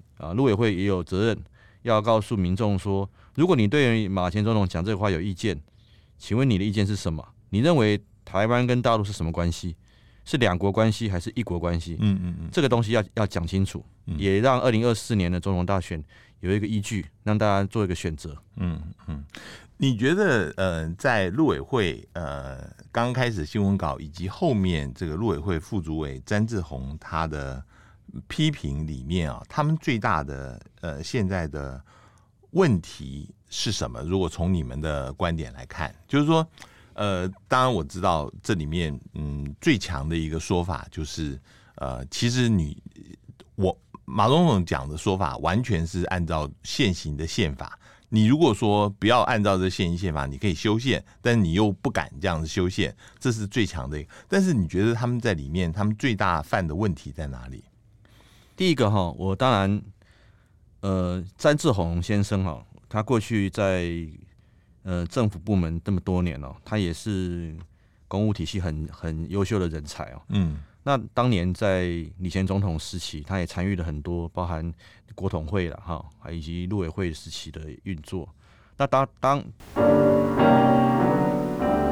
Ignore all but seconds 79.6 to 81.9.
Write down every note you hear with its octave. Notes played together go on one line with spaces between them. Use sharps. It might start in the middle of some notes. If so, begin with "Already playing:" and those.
G2 D3 G3 A#3 C#4
C3 D#3 G3 A#3 C#4
D3 F#3 B3
D2 D3 G3 C4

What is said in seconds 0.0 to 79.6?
啊，陆委会也有责任要告诉民众说，如果你对马前总统讲这个话有意见，请问你的意见是什么？你认为台湾跟大陆是什么关系？是两国关系还是一国关系？嗯嗯嗯，这个东西要要讲清楚，也让二零二四年的总统大选有一个依据，让大家做一个选择。嗯嗯。你觉得，呃，在陆委会呃刚开始新闻稿以及后面这个陆委会副主委詹志宏他的批评里面啊，他们最大的呃现在的问题是什么？如果从你们的观点来看，就是说，呃，当然我知道这里面嗯最强的一个说法就是，呃，其实你我马总统讲的说法完全是按照现行的宪法。你如果说不要按照这现行宪法，你可以修宪，但你又不敢这样子修宪，这是最强的一个。但是你觉得他们在里面，他们最大犯的问题在哪里？第一个哈，我当然，呃，詹志宏先生哈，他过去在呃政府部门这么多年了，他也是公务体系很很优秀的人才哦。嗯。那当年在李前总统时期，他也参与了很多，包含国统会了哈，还以及陆委会时期的运作。那当当